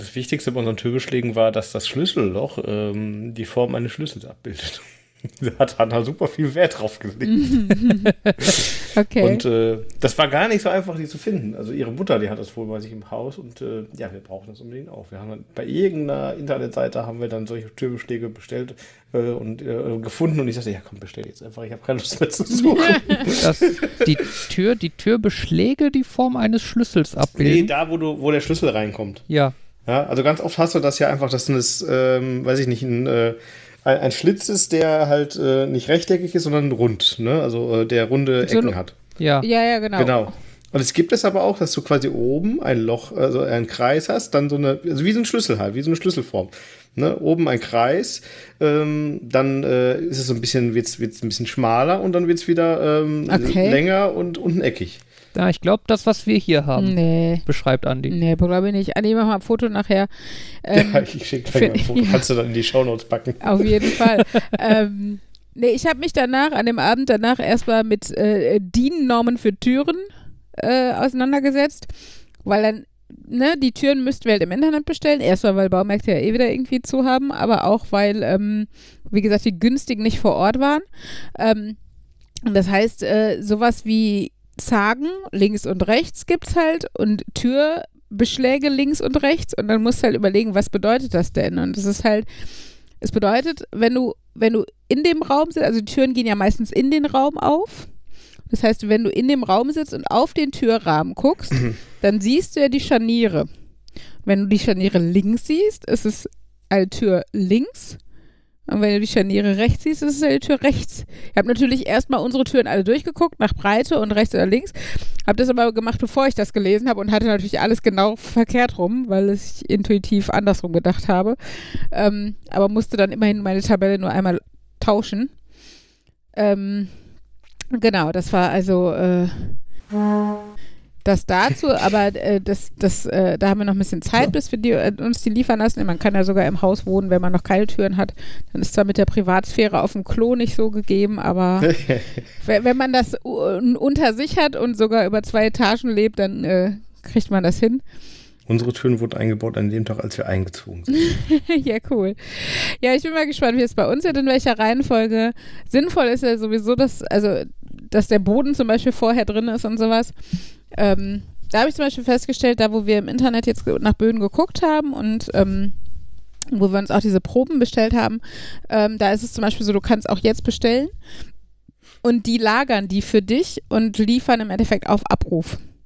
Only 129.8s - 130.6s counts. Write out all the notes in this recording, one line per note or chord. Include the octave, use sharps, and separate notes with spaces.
G#3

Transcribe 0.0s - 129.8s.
Das Wichtigste bei unseren Türbeschlägen war, dass das Schlüsselloch ähm, die Form eines Schlüssels abbildet. da hat Hannah super viel Wert drauf gelegt. okay. Und äh, das war gar nicht so einfach, die zu finden. Also ihre Mutter, die hat das wohl bei sich im Haus und äh, ja, wir brauchen das unbedingt auch. Wir haben dann, bei irgendeiner Internetseite haben wir dann solche Türbeschläge bestellt äh, und äh, gefunden und ich sagte, ja komm, bestell jetzt einfach, ich habe keine Lust mehr zu suchen. Das, die Tür, die Türbeschläge die Form eines Schlüssels abbilden? Nee, da, wo du, wo der Schlüssel reinkommt. Ja. Ja, also ganz oft hast du das ja einfach, dass das, ähm, weiß ich nicht, ein äh, ein, ein Schlitz ist, der halt äh, nicht rechteckig ist, sondern rund, ne? Also äh, der runde so Ecken hat. Ja. Ja, ja, genau. Genau. Und es gibt es aber auch, dass du quasi oben ein Loch, also einen Kreis hast, dann so eine, also wie so ein Schlüssel halt, wie so eine Schlüsselform. Ne? Oben ein Kreis, ähm, dann äh, ist es so ein bisschen, wird's, wird's ein bisschen schmaler und dann wird es wieder ähm, okay. länger und unten eckig. Ja, ich glaube, das, was wir hier haben, nee. beschreibt Andi. Nee, glaube ich nicht. Andi, mach mal ein Foto nachher. Ähm, ja, ich schicke gleich mal ein Foto. Ja. Kannst du dann in die Shownotes packen. Auf jeden Fall. ähm, nee, ich habe mich danach, an dem Abend danach erstmal mit äh, DIN-Normen für Türen äh, auseinandergesetzt, weil dann Ne, die Türen müssten wir halt im Internet bestellen. Erstmal, weil Baumärkte ja eh wieder irgendwie zu haben, aber auch, weil, ähm, wie gesagt, die günstigen nicht vor Ort waren. Ähm, und das heißt, äh, sowas wie Zagen links und rechts gibt es halt und Türbeschläge links und rechts und dann musst du halt überlegen, was bedeutet das denn? Und das ist halt, es bedeutet, wenn du, wenn du in dem Raum sitzt, also die Türen gehen ja meistens in den Raum auf. Das heißt, wenn du in dem Raum sitzt und auf den Türrahmen guckst, mhm. dann siehst du ja die Scharniere. Wenn du die Scharniere links siehst, ist es eine Tür links und wenn du die Scharniere rechts siehst, ist es ja die Tür rechts. Ich habe natürlich erstmal unsere Türen alle durchgeguckt, nach Breite und rechts oder links. Habe das aber gemacht, bevor ich das gelesen habe und hatte natürlich alles genau verkehrt rum, weil ich intuitiv andersrum gedacht habe. Ähm, aber musste dann immerhin meine Tabelle nur einmal tauschen. Ähm, genau, das war also äh,